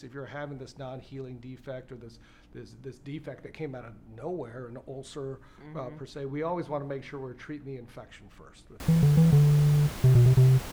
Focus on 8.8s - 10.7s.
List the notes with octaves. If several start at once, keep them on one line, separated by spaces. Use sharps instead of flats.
E3
D3
E3
D3
C3
B2
C3
C3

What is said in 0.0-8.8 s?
If you're having this non-healing defect or this this this defect that came out of nowhere, an ulcer uh, per se, we always want to make sure we're treating the infection first if